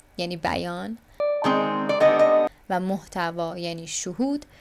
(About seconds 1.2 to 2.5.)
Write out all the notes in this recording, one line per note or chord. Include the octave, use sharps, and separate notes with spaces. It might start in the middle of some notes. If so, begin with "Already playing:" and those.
Already playing: D5
D#3 G#3 C4
D5
D3 G3 B3 D#5
D#5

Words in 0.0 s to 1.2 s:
یعنی بیان